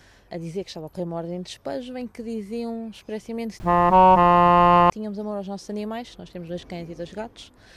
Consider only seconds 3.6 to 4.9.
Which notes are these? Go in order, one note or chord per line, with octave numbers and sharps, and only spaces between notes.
F3
F#3
F3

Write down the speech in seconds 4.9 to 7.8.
tínhamos amor aos nossos animais, nós temos dois cães e dois gatos,